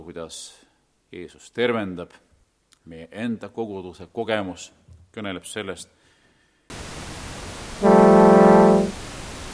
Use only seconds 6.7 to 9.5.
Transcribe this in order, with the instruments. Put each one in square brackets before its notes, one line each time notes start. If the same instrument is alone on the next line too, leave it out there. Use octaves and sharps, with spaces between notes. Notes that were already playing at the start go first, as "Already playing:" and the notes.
[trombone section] F3 G3 A3